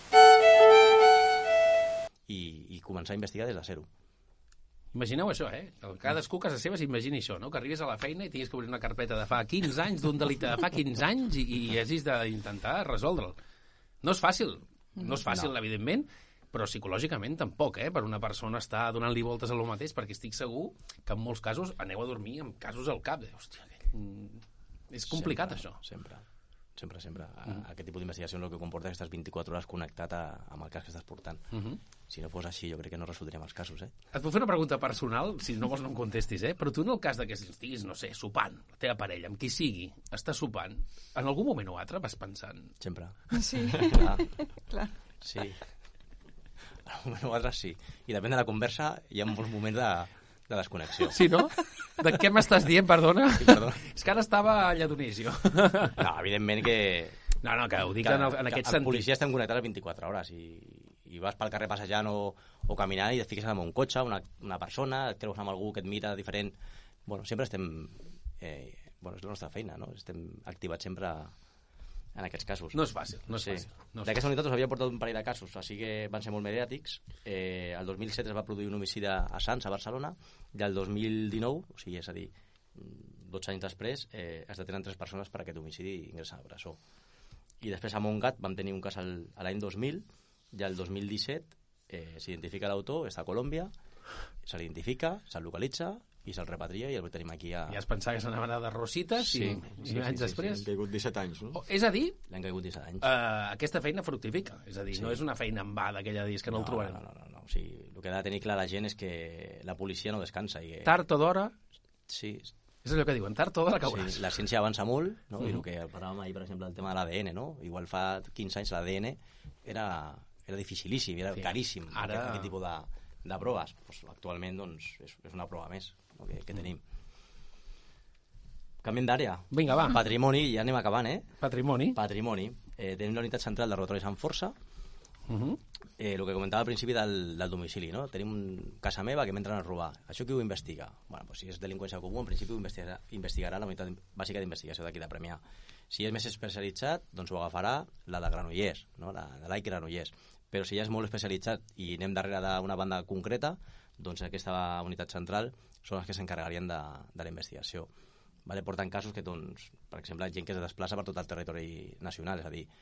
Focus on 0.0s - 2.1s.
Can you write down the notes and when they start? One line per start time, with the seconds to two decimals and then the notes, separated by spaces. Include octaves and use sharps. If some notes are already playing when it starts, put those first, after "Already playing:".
0.13 A4 F#5
0.42 E5
0.56 A4
0.71 G5
1.01 F#5
1.45 E5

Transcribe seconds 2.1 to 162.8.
i, i començar a investigar des de zero. Imagineu això, eh? Cadascú a casa seva s'imagini això, no? Que arribis a la feina i tinguis que obrir una carpeta de fa 15 anys, d'un delicte de fa 15 anys, i, i hagis d'intentar resoldre'l. No és fàcil, no és fàcil, no. evidentment, però psicològicament tampoc, eh? Per una persona estar donant-li voltes a lo mateix, perquè estic segur que en molts casos aneu a dormir amb casos al cap. De, hòstia, mm, és complicat, sempre, això. Sempre, sempre, sempre. Mm. Aquest tipus d'investigació és el que comporta que estàs 24 hores connectat a, amb el cas que estàs portant. Uh -huh. Si no fos així, jo crec que no resoldríem els casos, eh? Et puc fer una pregunta personal, si no vols no em contestis, eh? Però tu en el cas de que estiguis, no sé, sopant, la teva parella, amb qui sigui, està sopant, en algun moment o altre vas pensant... Sempre. Sí, Clar, clar. sí. Bueno, altres sí. I depèn de la conversa, hi ha molts moments de, de desconnexió. Sí, no? De què m'estàs dient, perdona? Sí, perdó. És que ara estava a Lladonisio. No, evidentment que... No, no, que ho dic que, en, el, en que aquest el sentit. policia estem connectats 24 hores i, i vas pel carrer passejant o, o caminant i et fiques amb un cotxe, una, una persona, et creus amb algú que et mira diferent... Bueno, sempre estem... Eh, bueno, és la nostra feina, no? Estem activats sempre en aquests casos. No és fàcil, no és Sí. fàcil. No D'aquesta unitat us havia portat un parell de casos, així que van ser molt mediàtics. Eh, el 2007 es va produir un homicidi a Sants, a Barcelona, i el 2019, o sigui, és a dir, 12 anys després, eh, es detenen tres persones per aquest homicidi i ingressen a presó. I després a Montgat vam tenir un cas al, a l'any 2000, i el 2017 eh, s'identifica l'autor, està a Colòmbia, se l'identifica, se'l localitza i se'l repatria i el tenim aquí a... Ja es pensava que s'anaven a de Rosites Sí, i, sí, i sí, anys sí, després... Han caigut 17 anys, no? Oh, És a dir, L'han caigut 17 anys. eh, aquesta feina fructifica. És a dir, no és una feina en va d'aquella dies que no, el trobarem. No, no, no, no. O sigui, el que ha de tenir clar la gent és que la policia no descansa. I. Tard o d'hora, Sí, és allò que diuen, tard o d'hora cauràs. sí, la ciència avança molt, no? i el que parlàvem ahir, per exemple, el tema de l'ADN, no? Igual fa 15 anys l'ADN era, era dificilíssim, era Sí. caríssim, Ara- aquest, aquest tipus de, de proves. Pues, actualment, doncs, és, és una prova més no? que, que tenim. Canviem d'àrea. Vinga, va. Patrimoni, ja anem acabant, eh? Patrimoni. Patrimoni. Eh, tenim la unitat central de robatoris amb força, Uh -huh. eh, el que comentava al principi del, del domicili, no? Tenim un, casa meva que m'entren a robar. Això qui ho investiga? Bueno, doncs si és delinqüència comú, en principi ho investigarà, investigarà la unitat bàsica d'investigació d'aquí de Premià. Si és més especialitzat, doncs ho agafarà la de Granollers, no? la de l'AIC Granollers. Però si ja és molt especialitzat i anem darrere d'una banda concreta, doncs aquesta unitat central són els que s'encarregarien de, de la investigació. Vale? Porten casos que, doncs, per exemple, gent que es desplaça per tot el territori nacional, és a dir,